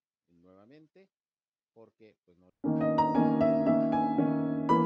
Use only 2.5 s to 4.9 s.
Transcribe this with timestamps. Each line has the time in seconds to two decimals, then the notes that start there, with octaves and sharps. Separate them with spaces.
2.64 D#3 A#3 C#4
2.81 D#5
2.98 A#5
3.15 D#3 A#3 C#4 G#5
3.41 E5
3.66 D#3 A#3 C#4 E5
3.92 G#5
4.18 D#3 A#3 C#4
4.69 E3 A#3 B5